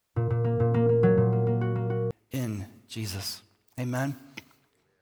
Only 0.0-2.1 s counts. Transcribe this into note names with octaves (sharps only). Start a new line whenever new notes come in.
A#2
A#2
A#3
A#2
A#3
A#3
F#3
A#2
A#3
A#3
F#4
A#3
F#4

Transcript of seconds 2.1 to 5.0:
in Jesus. Amen.